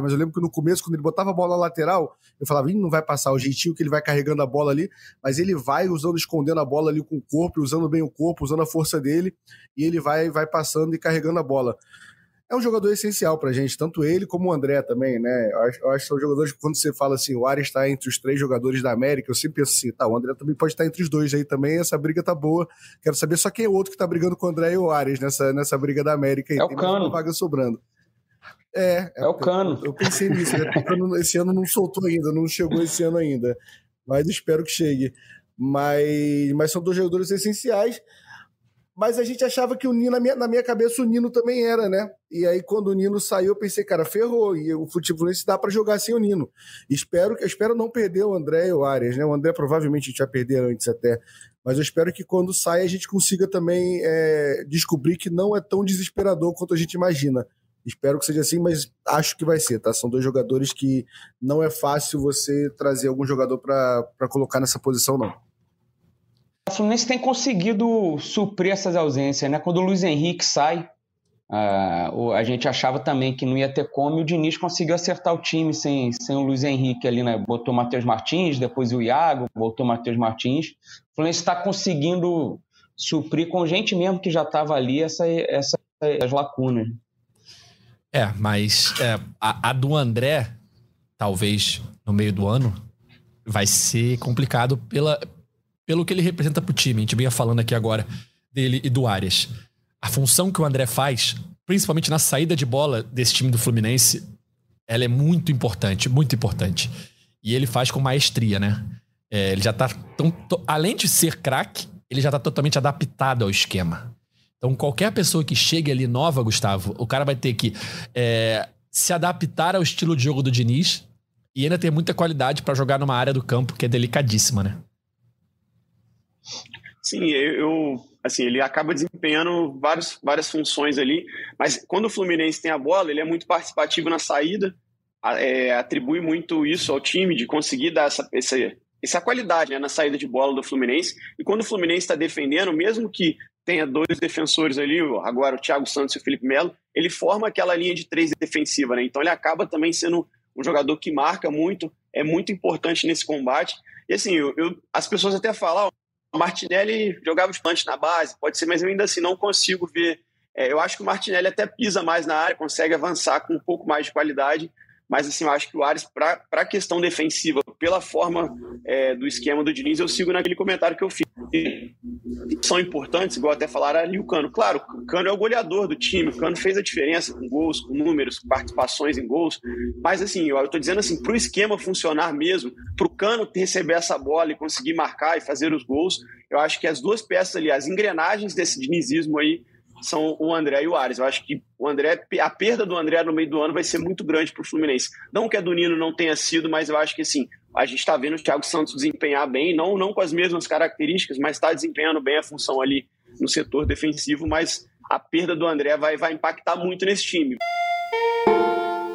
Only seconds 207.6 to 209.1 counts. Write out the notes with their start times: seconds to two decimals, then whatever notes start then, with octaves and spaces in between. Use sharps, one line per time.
207.61 F5
208.13 A#4
208.47 F4 A4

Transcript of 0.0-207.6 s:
Mas eu lembro que no começo, quando ele botava a bola lateral, eu falava, não vai passar, o jeitinho que ele vai carregando a bola ali. Mas ele vai usando, escondendo a bola ali com o corpo, usando bem o corpo, usando a força dele, e ele vai, vai passando e carregando a bola é um jogador essencial pra gente, tanto ele como o André também, né? Eu acho, eu acho que são jogadores que quando você fala assim, o Ares está entre os três jogadores da América, eu sempre penso assim, tá, o André também pode estar entre os dois aí também, essa briga tá boa. Quero saber só quem é o outro que tá brigando com o André e o Ares nessa, nessa briga da América aí. É o Cano. vaga sobrando. É, é, é o Cano. Eu, eu pensei nisso, né? esse ano não soltou ainda, não chegou esse ano ainda. Mas espero que chegue. Mas, mas são dois jogadores essenciais mas a gente achava que o Nino, na minha, na minha cabeça, o Nino também era, né? E aí, quando o Nino saiu, eu pensei, cara, ferrou. E o futebol se dá para jogar sem o Nino. Espero, espero não perder o André e o Arias, né? O André provavelmente a gente vai perder antes até. Mas eu espero que quando saia a gente consiga também é, descobrir que não é tão desesperador quanto a gente imagina. Espero que seja assim, mas acho que vai ser, tá? São dois jogadores que não é fácil você trazer algum jogador para colocar nessa posição, não. O Fluminense tem conseguido suprir essas ausências, né? Quando o Luiz Henrique sai, uh, a gente achava também que não ia ter como, e o Diniz conseguiu acertar o time sem, sem o Luiz Henrique ali, né? Botou o Matheus Martins, depois o Iago, voltou o Matheus Martins. O Fluminense está conseguindo suprir com gente mesmo que já estava ali essa, essa, essas lacunas. É, mas é, a, a do André, talvez no meio do ano, vai ser complicado pela, pelo que ele representa pro time. A gente vinha falando aqui agora dele e do Arias. A função que o André faz, principalmente na saída de bola desse time do Fluminense, ela é muito importante, muito importante. E ele faz com maestria, né? É, ele já tá. Tão, além de ser craque, ele já tá totalmente adaptado ao esquema. Então, qualquer pessoa que chegue ali nova, Gustavo, o cara vai ter que é, se adaptar ao estilo de jogo do Diniz e ainda ter muita qualidade para jogar numa área do campo que é delicadíssima, né? Sim, eu, assim, ele acaba desempenhando vários, várias funções ali, mas quando o Fluminense tem a bola, ele é muito participativo na saída, é, atribui muito isso ao time de conseguir dar essa, essa, essa qualidade né, na saída de bola do Fluminense. E quando o Fluminense está defendendo, mesmo que tenha dois defensores ali, agora o Thiago Santos e o Felipe Melo, ele forma aquela linha de três defensiva, né? Então ele acaba também sendo um jogador que marca muito, é muito importante nesse combate. E assim, eu, eu as pessoas até falam, Martinelli jogava de na base, pode ser, mas eu ainda assim não consigo ver. É, eu acho que o Martinelli até pisa mais na área, consegue avançar com um pouco mais de qualidade, mas assim, eu acho que o Ares, para a questão defensiva, pela forma é, do esquema do Diniz, eu sigo naquele comentário que eu fiz. São importantes, igual até falaram ali o Cano. Claro, o Cano é o goleador do time, o Cano fez a diferença com gols, com números, com participações em gols, mas assim, eu estou dizendo assim, para o esquema funcionar mesmo, para o Cano receber essa bola e conseguir marcar e fazer os gols, eu acho que as duas peças ali, as engrenagens desse dinizismo aí, são o André e o Ares. Eu acho que o André, a perda do André no meio do ano vai ser muito grande para o Fluminense. Não que a do Nino não tenha sido, mas eu acho que assim, a gente está vendo o Thiago Santos desempenhar bem, não, não com as mesmas características, mas está desempenhando bem a função ali no setor defensivo, mas a perda do André vai, vai impactar muito nesse time.